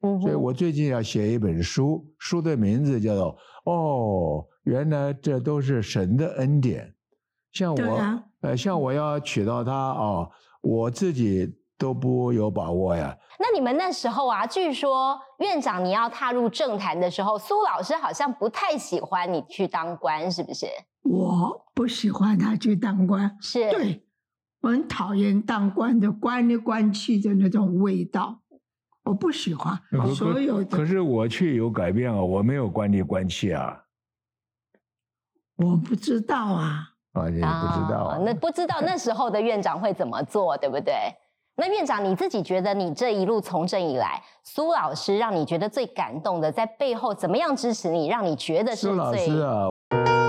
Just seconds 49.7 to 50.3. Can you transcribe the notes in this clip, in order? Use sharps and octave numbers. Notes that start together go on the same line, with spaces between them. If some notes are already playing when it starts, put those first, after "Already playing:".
B2 A#4
A#4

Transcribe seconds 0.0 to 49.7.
嗯所以我最近要写一本书，书的名字叫做《哦，原来这都是神的恩典》。像我，呃，像我要娶到她啊，我自己。都不有把握呀。那你们那时候啊，据说院长你要踏入政坛的时候，苏老师好像不太喜欢你去当官，是不是？我不喜欢他去当官，是对，我很讨厌当官的官里官气的那种味道，我不喜欢。所有可是我却有改变啊，我没有官里官气啊，我不知道啊，啊，你不知道，那不知道那时候的院长会怎么做，对不对？那院长，你自己觉得你这一路从政以来，苏老师让你觉得最感动的，在背后怎么样支持你，让你觉得是苏老师啊？